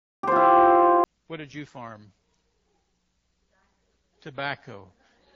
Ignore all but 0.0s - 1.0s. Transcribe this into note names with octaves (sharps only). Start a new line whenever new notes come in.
E4 F4 G4 C5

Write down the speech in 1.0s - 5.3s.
What did you farm? Tobacco.